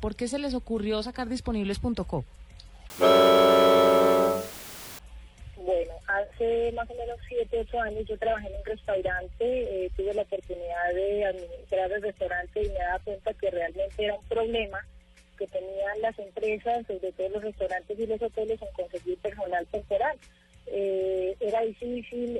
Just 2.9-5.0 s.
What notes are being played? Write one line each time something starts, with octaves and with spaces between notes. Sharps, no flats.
F#2 G3 A4 C#5 E5